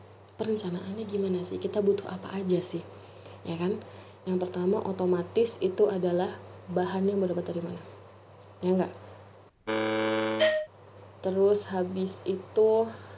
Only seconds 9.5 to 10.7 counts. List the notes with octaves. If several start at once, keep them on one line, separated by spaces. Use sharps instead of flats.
A2
D#5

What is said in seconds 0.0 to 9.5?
perencanaannya gimana sih? Kita butuh apa aja sih? Ya kan? Yang pertama otomatis itu adalah bahannya mau dapat dari mana. Ya enggak